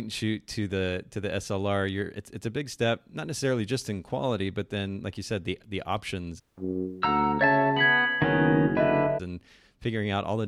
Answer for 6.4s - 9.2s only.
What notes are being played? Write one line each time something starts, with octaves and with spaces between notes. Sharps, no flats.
F#2
D2 F#5 A#5 E6
C#3 C#5 E5 A5 A6
B3 G#6 B6 F#7
F#1 D#3 B3 C#4
D3 B4 D#5 E5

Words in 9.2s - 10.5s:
and figuring out all the